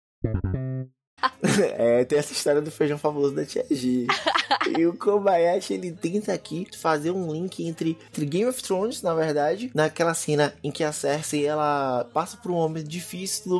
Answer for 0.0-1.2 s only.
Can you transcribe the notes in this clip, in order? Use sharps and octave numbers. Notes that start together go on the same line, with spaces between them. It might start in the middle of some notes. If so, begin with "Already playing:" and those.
A2
F2
F#2
C3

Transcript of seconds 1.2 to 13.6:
é, tem essa história do feijão fabuloso da Tia G. e o Kobayashi, ele tenta aqui fazer um link entre, entre Game of Thrones, na verdade, naquela cena em que a Cersei, ela passa por um momento difícil e tudo